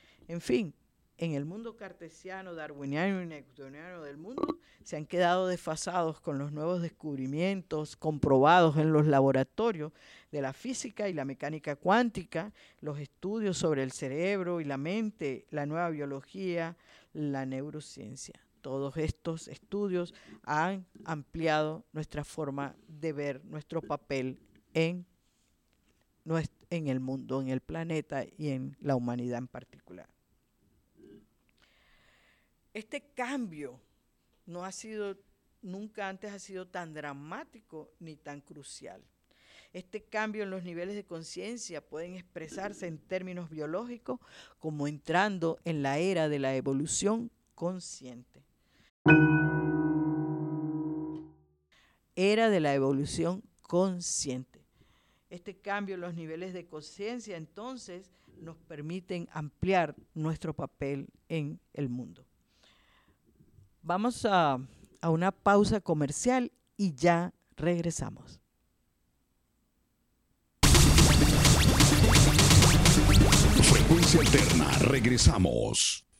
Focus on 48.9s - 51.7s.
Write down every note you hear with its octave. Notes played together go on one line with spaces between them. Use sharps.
D2 D#3 F#6 D#7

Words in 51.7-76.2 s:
Era de la evolución consciente. Este cambio en los niveles de conciencia entonces nos permiten ampliar nuestro papel en el mundo. Vamos a a una pausa comercial y ya regresamos. Frecuencia alterna, regresamos.